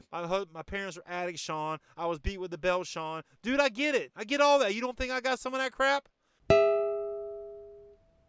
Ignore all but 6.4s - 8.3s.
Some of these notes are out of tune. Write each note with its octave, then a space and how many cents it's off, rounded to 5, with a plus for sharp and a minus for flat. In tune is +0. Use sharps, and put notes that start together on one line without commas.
G#4 -35 E5 +0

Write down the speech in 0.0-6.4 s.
My, my parents were addicts, Sean. I was beat with the belt, Sean. Dude, I get it. I get all that. You don't think I got some of that crap